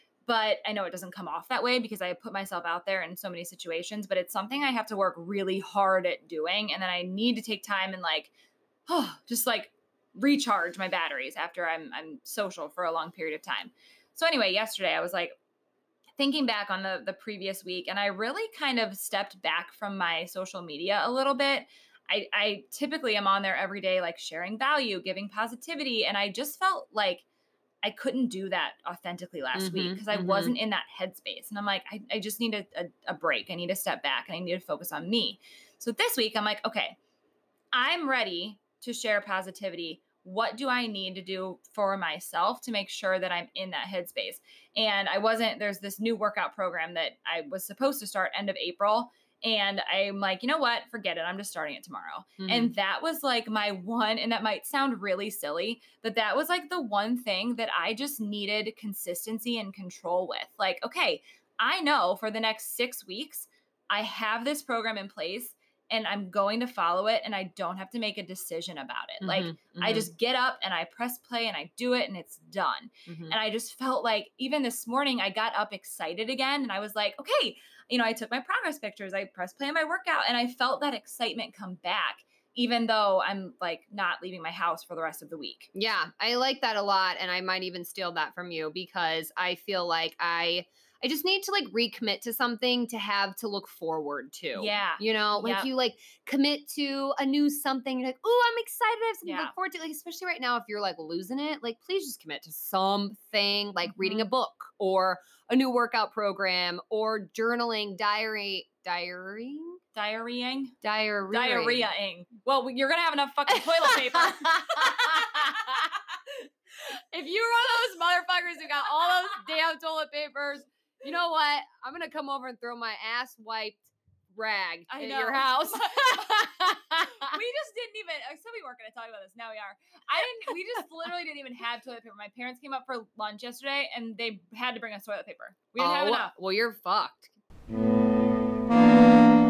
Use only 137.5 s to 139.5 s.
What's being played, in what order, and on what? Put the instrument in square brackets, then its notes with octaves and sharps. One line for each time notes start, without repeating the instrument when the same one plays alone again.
[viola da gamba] A2 B3
[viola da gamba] E3 B3 D4 [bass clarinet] A#3